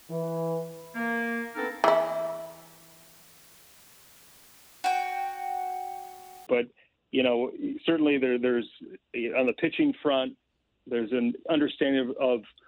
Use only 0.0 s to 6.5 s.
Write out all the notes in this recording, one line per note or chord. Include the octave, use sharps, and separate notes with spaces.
E3
A#3
B3 C4 D4 D#4 A4 A#4
E3 E4
F#4 G5